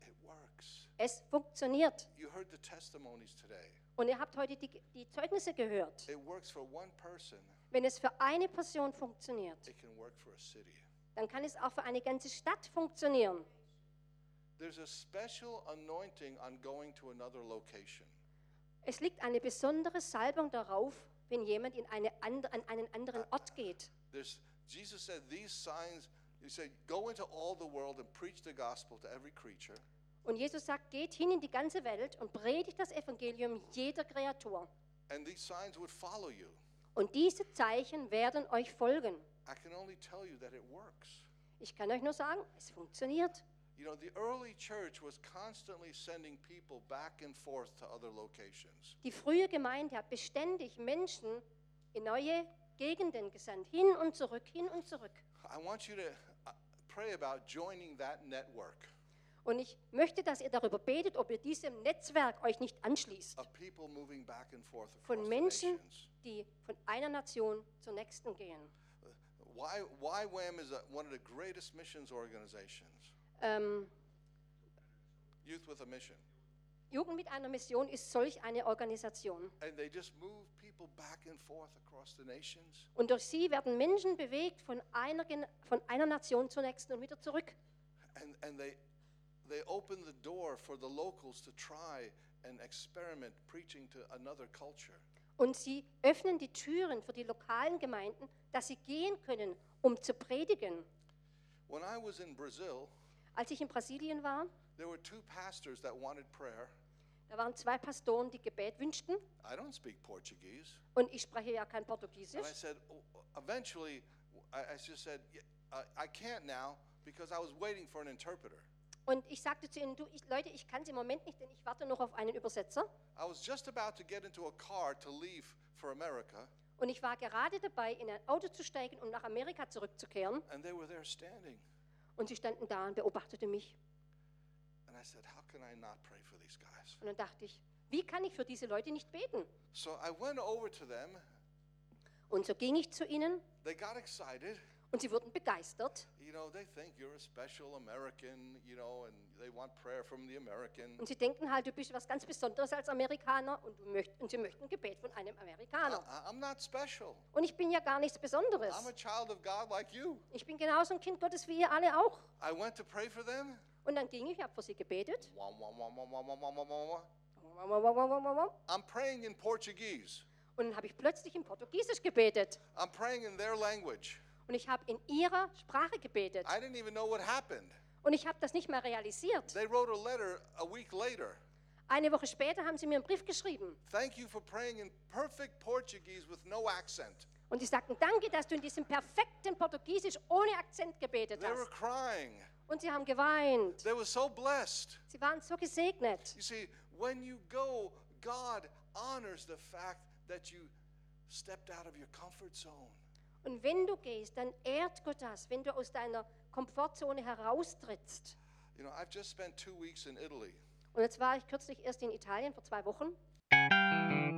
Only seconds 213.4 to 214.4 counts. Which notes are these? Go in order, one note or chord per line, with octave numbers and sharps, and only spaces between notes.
C#3 F#5 G#5
G3 F5 G5
E3
D3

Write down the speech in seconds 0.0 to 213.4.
It works. Es funktioniert. You heard the testimonies today. Und ihr habt heute die, die Zeugnisse gehört. It works for one person, Wenn es für eine Person funktioniert, it can work for a city. dann kann es auch für eine ganze Stadt funktionieren. There's a special anointing on going to another location. Es liegt eine besondere Salbung darauf, wenn jemand in eine andre, an einen anderen Ort geht. There's, Jesus said, These signs, He said, go into all the world and preach the gospel to every creature. Und Jesus sagt, geht hin in die ganze Welt und predigt das Evangelium jeder Kreatur. And these signs would follow you. Und diese Zeichen werden euch folgen. I can only tell you that it works. Ich kann euch nur sagen, es funktioniert. You know, the early church was constantly sending people back and forth to other locations. Die frühe Gemeinde hat beständig Menschen in neue Gegenden gesandt, hin und zurück, hin und zurück. I want you to uh, pray about joining that network Und ich möchte, dass ihr darüber betet, ob ihr diesem Netzwerk euch nicht anschließt. Von Menschen, die von einer Nation zur nächsten gehen. Why, YWAM is a, one of the greatest missions organizations. Ähm, Youth with a Mission. Jugend mit einer Mission ist solch eine Organisation. Und durch sie werden Menschen bewegt von einer, von einer Nation zur nächsten und wieder zurück. And, and they, they open the door for the locals to try and experiment preaching to another culture. Und sie öffnen die Türen für die lokalen Gemeinden, dass sie gehen können, um zu predigen. When I was in Brazil, Als ich in Brasilien war, there were two pastors that wanted prayer. da waren zwei Pastoren, die Gebet wünschten. I don't speak Portuguese. Und ich spreche ja kein And I Portugiesisch. said, oh, eventually, I, I just said, "Yeah, I, I can't now because I was waiting for an interpreter. Und ich sagte zu ihnen, du, ich, Leute, ich kann es im Moment nicht, denn ich warte noch auf einen Übersetzer. I was just about to get into a car to leave for America, Und ich war gerade dabei, in ein Auto zu steigen, um nach Amerika zurückzukehren. and they were there standing. Und sie standen da und beobachteten mich. And I said, How can I not pray for these guys? Und dann dachte ich, wie kann ich für diese Leute nicht beten? So I went over to them. Und so ging ich zu ihnen They got excited. Und sie wurden begeistert. Und sie denken halt, du bist was ganz Besonderes als Amerikaner und, möcht, und sie möchten ein Gebet von einem Amerikaner. I, und ich bin ja gar nichts Besonderes. Like ich bin genauso ein Kind Gottes wie ihr alle auch. Und dann ging ich, habe für sie gebetet. I'm praying in Portuguese. Und dann habe ich plötzlich in Portugiesisch gebetet. I'm praying in their language. Und ich habe in ihrer Sprache gebetet. I didn't even know what happened. Und ich habe das nicht mehr realisiert. They wrote a letter a week later. Eine Woche später haben sie mir einen Brief geschrieben. Thank you for praying in perfect Portuguese with no accent. Und sie sagten, danke, dass du in diesem perfekten Portugiesisch ohne Akzent gebetet They were hast. crying. Und sie haben geweint. They were so blessed. Sie waren so gesegnet. You see, when you go, God honors the fact that you stepped out of your comfort zone. Und wenn du gehst, dann ehrt Gott das, wenn du aus deiner Komfortzone heraustrittst. You know, I've just spent two weeks in Italy. Und jetzt war ich kürzlich erst in Italien vor zwei Wochen.